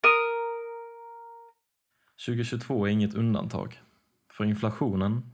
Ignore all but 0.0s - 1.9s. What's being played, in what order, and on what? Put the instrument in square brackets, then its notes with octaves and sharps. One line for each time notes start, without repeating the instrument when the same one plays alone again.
[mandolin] A#4 D#6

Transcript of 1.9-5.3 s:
2022 är inget undantag. För inflationen,